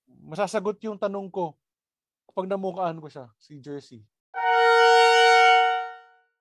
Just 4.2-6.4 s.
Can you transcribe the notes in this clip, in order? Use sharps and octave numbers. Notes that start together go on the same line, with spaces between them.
A#4 F#5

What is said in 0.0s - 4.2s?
Masasagot yung tanong ko kapag namukaan ko siya, si Jersey.